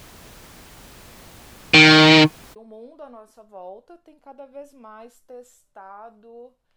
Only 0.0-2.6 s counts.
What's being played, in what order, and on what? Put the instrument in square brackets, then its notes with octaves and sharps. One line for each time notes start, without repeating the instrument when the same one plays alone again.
[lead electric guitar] D#3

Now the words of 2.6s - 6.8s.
o mundo à nossa volta tem cada vez mais testado